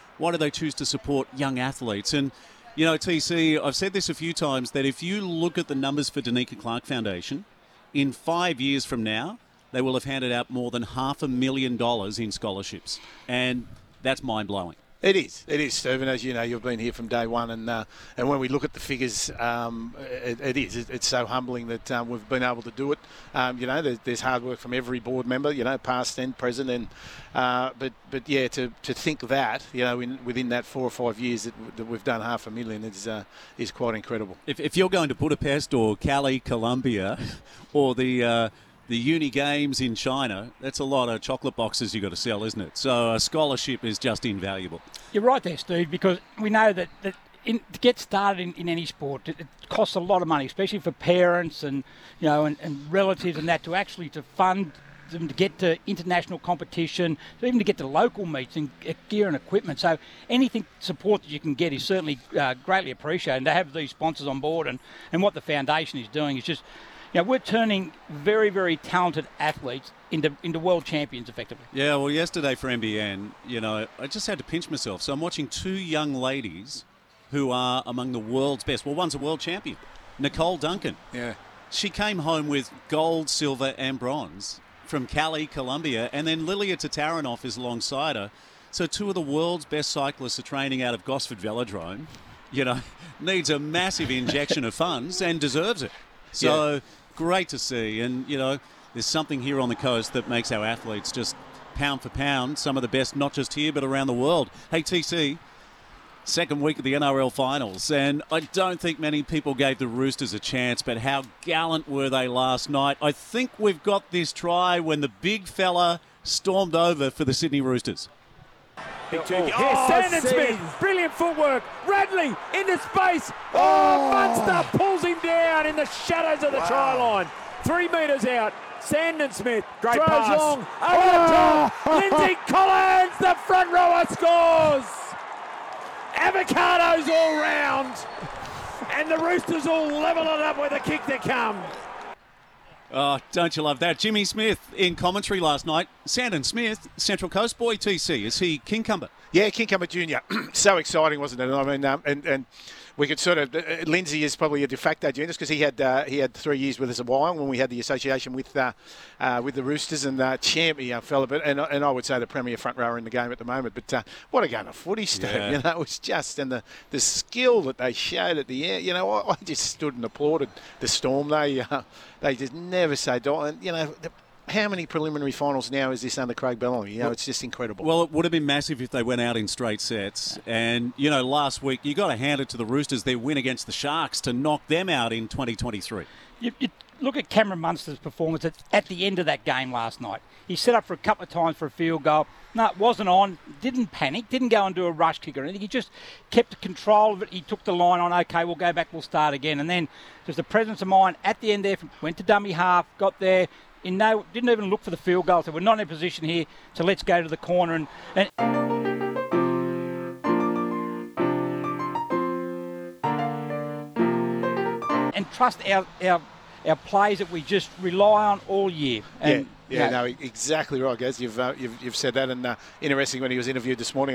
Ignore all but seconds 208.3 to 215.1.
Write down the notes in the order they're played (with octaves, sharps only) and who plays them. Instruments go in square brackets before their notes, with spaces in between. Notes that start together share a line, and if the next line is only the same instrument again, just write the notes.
[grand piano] C3 A#3 D4 F5
D5
A#4
G4
G4
C5
C3 F3 C4 D6
F3 A#3 D4 C6
D6
D6
C6
C3 F3 D4
D6
C6
A#5
F3 C4 C6
D3 A#3 D4 A#5
F5
D5
C3 F3 A#3
C5
G4
A#4
D6
C3 A#3 D4 C6